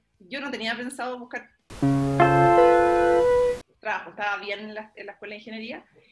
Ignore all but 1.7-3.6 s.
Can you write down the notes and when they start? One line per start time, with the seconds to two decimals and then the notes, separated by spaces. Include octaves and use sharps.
1.82 C#3
2.20 F4 A4 C5
2.57 B4